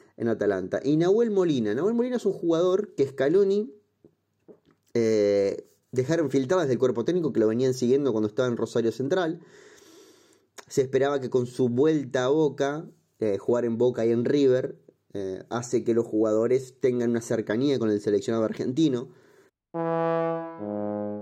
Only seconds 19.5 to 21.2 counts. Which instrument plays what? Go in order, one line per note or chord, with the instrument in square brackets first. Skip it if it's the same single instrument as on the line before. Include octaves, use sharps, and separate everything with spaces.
[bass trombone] E3
G#2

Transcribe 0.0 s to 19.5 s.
en Atalanta. Y Nahuel Molina. Nahuel Molina es un jugador que Scaloni eh, dejaron filtradas del cuerpo técnico que lo venían siguiendo cuando estaba en Rosario Central. Se esperaba que con su vuelta a Boca, eh, jugar en Boca y en River, hace que los jugadores tengan una cercanía con el seleccionado argentino